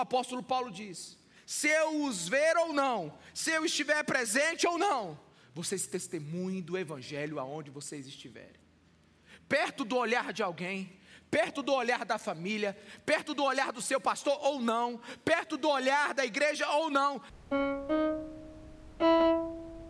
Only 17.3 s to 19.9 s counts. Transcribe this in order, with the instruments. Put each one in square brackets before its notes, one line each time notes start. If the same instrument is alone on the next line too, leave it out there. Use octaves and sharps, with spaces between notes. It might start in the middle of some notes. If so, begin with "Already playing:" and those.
[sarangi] C#4
D#4
E4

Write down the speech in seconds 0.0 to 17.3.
apóstolo Paulo diz, se eu os ver ou não, se eu estiver presente ou não, vocês testemunhem do Evangelho aonde vocês estiverem. Perto do olhar de alguém, perto do olhar da família, perto do olhar do seu pastor ou não, perto do olhar da igreja ou não,